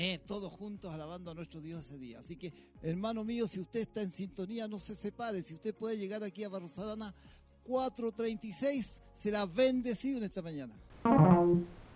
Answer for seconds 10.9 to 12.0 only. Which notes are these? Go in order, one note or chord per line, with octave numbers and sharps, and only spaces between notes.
A#3
C#4
D#3
F#3
F3